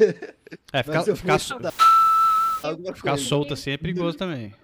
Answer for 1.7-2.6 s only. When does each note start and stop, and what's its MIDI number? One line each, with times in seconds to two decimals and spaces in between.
1.80 2.56 88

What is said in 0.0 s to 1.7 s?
É, ficar, ficar,